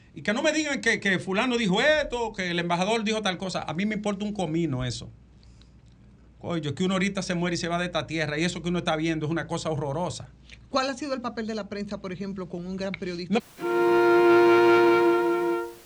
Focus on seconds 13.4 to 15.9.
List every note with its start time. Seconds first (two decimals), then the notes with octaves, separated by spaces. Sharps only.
13.63 F4 A#4